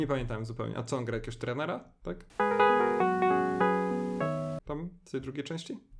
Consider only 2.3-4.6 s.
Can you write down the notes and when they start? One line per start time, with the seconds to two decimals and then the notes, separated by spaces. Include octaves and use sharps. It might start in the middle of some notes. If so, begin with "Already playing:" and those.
2.40 G#3 G#4 B4
2.51 A#4
2.60 G#4 B4
2.70 B3
2.80 F#4 A#4
3.00 F#3 F#4
3.22 F#4
3.30 C#4 G#4
3.60 F#3 G#4 B4
3.91 B3
4.21 D#3 C#5 E5